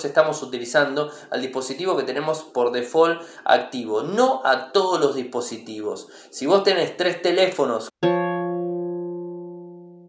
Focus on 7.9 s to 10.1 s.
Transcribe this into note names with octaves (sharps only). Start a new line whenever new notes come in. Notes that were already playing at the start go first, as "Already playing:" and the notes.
F3 C#5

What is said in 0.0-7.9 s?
estamos utilizando, al dispositivo que tenemos por default activo, no a todos los dispositivos. Si vos tenés tres teléfonos